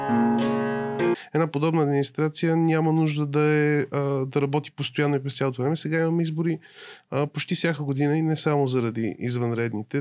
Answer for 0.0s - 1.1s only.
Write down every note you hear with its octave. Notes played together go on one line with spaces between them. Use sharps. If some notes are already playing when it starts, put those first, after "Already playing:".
Already playing: C#3 G#3 C#4
A#2 A#3
C#3 G#3 C#4
F3 A#3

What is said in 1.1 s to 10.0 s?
една подобна администрация няма нужда да, е, да работи постоянно и през цялото време. Сега имаме избори почти всяка година и не само заради извънредните.